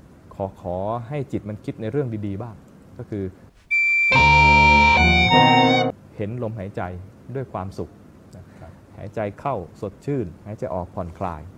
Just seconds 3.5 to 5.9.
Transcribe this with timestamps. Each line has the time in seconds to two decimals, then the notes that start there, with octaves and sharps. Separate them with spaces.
3.71 D7
4.12 D2 C5 A#5
4.97 D#2 F3 F#5
5.30 B2 D#3 C4 A#5